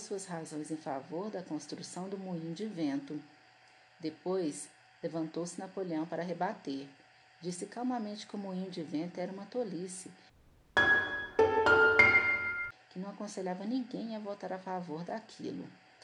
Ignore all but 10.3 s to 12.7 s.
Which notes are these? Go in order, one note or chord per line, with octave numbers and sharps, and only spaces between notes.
G#6
A4
F6
C7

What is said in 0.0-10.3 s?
suas razões em favor da construção do moinho de vento. Depois levantou-se Napoleão para rebater. Disse calmamente que o moinho de vento era uma tolice,